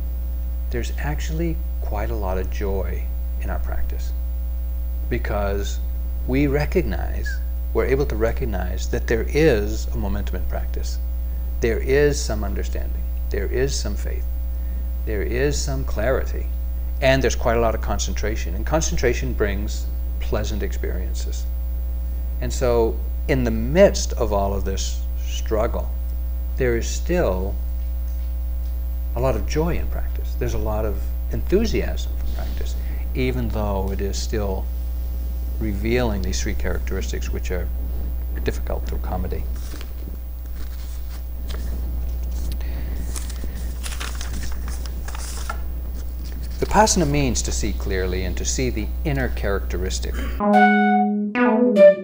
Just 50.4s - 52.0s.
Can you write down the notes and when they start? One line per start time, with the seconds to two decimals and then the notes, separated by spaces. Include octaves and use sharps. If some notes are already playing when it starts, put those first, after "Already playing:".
Already playing: G#3
50.53 F#5
51.35 B3
51.45 A3
51.55 B3
51.66 G#3
51.76 F#3 D5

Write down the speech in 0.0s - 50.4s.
there's actually quite a lot of joy in our practice because we recognize, we're able to recognize that there is a momentum in practice. There is some understanding. There is some faith. There is some clarity. And there's quite a lot of concentration. And concentration brings pleasant experiences. And so, in the midst of all of this struggle, there is still a lot of joy in practice. There's a lot of enthusiasm for practice, even though it is still revealing these three characteristics which are difficult to accommodate. Vipassana means to see clearly and to see the inner characteristic